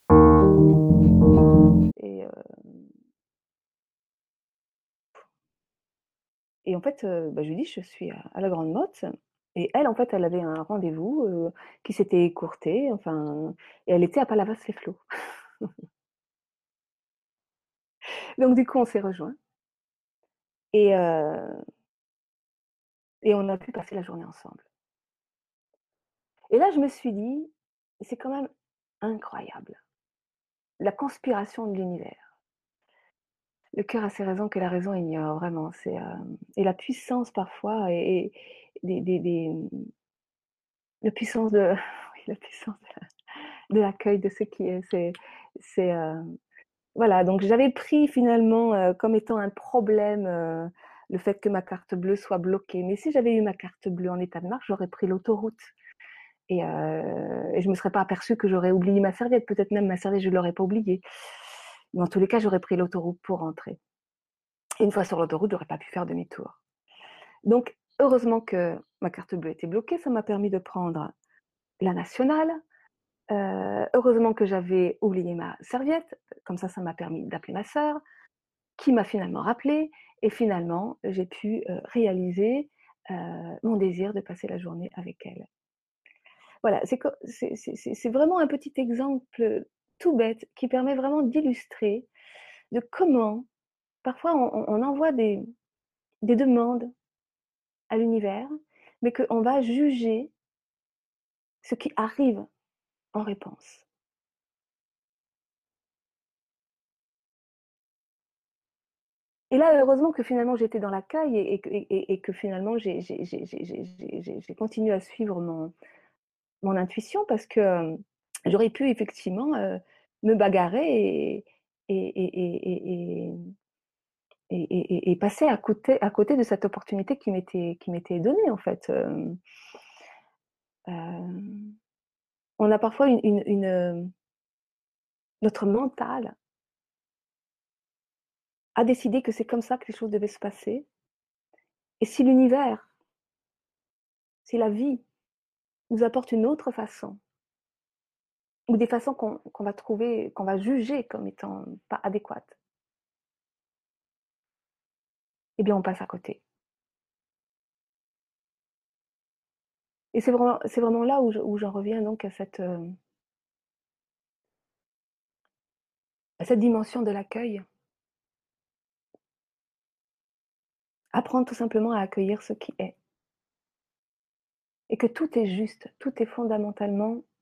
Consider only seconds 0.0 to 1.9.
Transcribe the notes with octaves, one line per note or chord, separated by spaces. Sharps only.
D#2
D#3
G3
D#3
D#3
F1
F1
D#2
D#3
F1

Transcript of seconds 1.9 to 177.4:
Et, euh, en fait, euh, bah, je lui dis Je suis à, la Grande Motte. Et elle, en fait, elle avait un rendez-vous qui s'était écourté. Enfin, et elle était à Palavas-les-Flots. Donc du coup, on s'est rejoints. Et, euh, et on a pu passer la journée ensemble. Et là, je me suis dit, c'est quand même incroyable. La conspiration de l'univers. Le cœur a ses raisons que la raison ignore, vraiment. C'est, euh, et la puissance parfois, et, des, la puissance de, la puissance de, l'accueil de ce qui est, c'est, c'est, euh, voilà, donc j'avais pris finalement euh, comme étant un problème euh, le fait que ma carte bleue soit bloquée. Mais si j'avais eu ma carte bleue en état de marche, j'aurais pris l'autoroute. Et, euh, je ne me serais pas aperçue que j'aurais oublié ma serviette. Peut-être même ma serviette, je ne l'aurais pas oubliée. Mais en tous les cas, j'aurais pris l'autoroute pour rentrer. Et une fois sur l'autoroute, j'aurais pas pu faire demi-tour. Donc, heureusement que ma carte bleue était bloquée. Ça m'a permis de prendre la nationale, euh, heureusement que j'avais oublié ma serviette, comme ça, ça m'a permis d'appeler ma sœur, qui m'a finalement rappelé, et finalement, j'ai pu euh, réaliser euh, mon désir de passer la journée avec elle. Voilà, c'est vraiment un petit exemple tout bête qui permet vraiment d'illustrer de comment parfois on, on envoie des, des demandes à l'univers, mais qu'on va juger ce qui arrive réponse. Et là, heureusement que finalement j'étais dans la caille et, que finalement j'ai continué à suivre mon, intuition parce que euh, j'aurais pu effectivement euh, me bagarrer et, et, passer à côté, à côté de cette opportunité qui m'était donnée en fait. Euh, on a parfois une, notre mental a décidé que c'est comme ça que les choses devaient se passer. Et si l'univers, si la vie nous apporte une autre façon, ou des façons qu'on va trouver, qu'on va juger comme étant pas adéquates, eh bien on passe à côté. Et c'est vraiment, là où, j'en reviens donc euh, à cette dimension de l'accueil. Apprendre tout simplement à accueillir ce qui est. Et que tout est juste, tout est fondamentalement